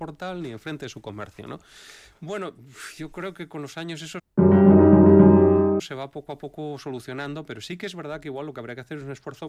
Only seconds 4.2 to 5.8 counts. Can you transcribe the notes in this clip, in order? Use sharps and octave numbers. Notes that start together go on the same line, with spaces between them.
F#2 G3
G2
F#2
D#4
G2
F#2
G2 G3
F#2
G4